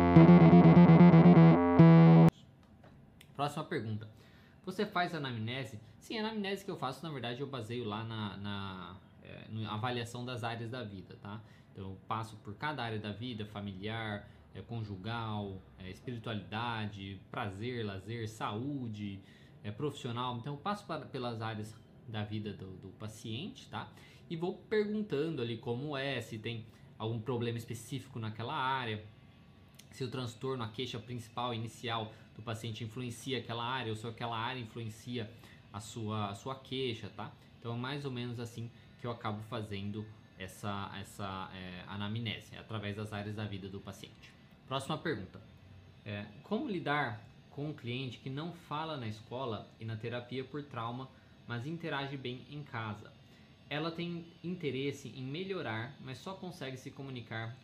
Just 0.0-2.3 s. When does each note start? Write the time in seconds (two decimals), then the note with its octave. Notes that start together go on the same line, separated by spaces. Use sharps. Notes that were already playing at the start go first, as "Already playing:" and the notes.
Already playing: F2
0.16 E3
0.28 F3
0.41 E3
0.52 F3
0.64 E3
0.76 F3
0.88 E3
1.00 F3
1.12 E3
1.24 F3
1.36 E3
1.79 E3